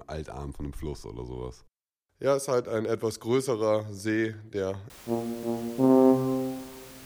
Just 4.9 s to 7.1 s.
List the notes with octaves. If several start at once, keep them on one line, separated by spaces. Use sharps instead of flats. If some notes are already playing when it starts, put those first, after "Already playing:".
A#2
A#2
C3